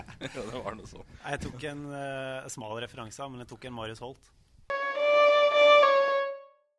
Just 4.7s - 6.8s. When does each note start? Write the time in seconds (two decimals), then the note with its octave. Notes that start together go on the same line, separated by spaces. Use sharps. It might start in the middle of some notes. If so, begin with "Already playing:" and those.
Already playing: C#5
4.98 D5
5.55 D5
5.83 C#5